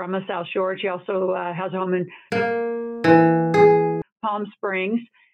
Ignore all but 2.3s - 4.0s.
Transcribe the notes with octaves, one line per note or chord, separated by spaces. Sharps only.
A#3
E3
G#4